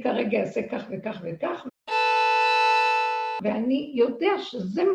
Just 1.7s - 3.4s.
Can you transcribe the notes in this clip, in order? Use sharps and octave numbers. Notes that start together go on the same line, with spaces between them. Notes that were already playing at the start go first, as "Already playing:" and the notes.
A4 B4